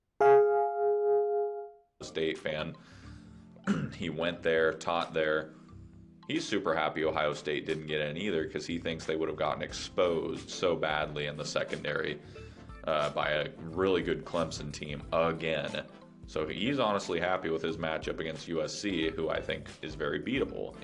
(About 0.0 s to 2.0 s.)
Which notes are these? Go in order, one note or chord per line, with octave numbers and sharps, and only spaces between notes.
G#4 F5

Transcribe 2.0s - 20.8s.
State fan he went there, taught there. He's super happy Ohio State didn't get in either because he thinks they would have gotten exposed so badly in the secondary uh, by a really good Clemson team again. So he's honestly happy with his matchup against USC, who I think is very beatable